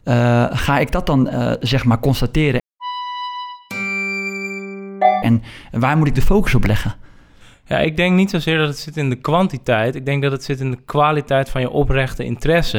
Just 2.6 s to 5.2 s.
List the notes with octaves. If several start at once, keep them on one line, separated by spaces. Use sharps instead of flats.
B5
G3 D7
D#5 F#5 G5 D6